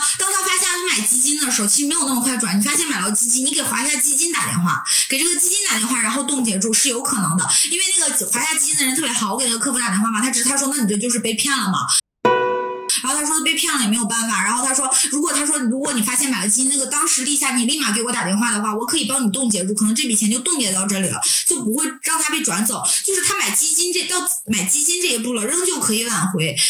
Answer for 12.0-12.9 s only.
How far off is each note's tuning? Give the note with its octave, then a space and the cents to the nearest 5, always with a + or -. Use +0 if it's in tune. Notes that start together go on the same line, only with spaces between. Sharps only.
F#4 +30 B4 +0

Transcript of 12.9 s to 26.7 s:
然后他说被骗了也没有办法。然后他说如果他说如果你发现买了基金那个当时立夏，你立马给我打电话的话，我可以帮你冻结住，可能这笔钱就冻结到这里了，就不会让他被转走。就是他买基金这到买基金这一步了，仍旧可以挽回。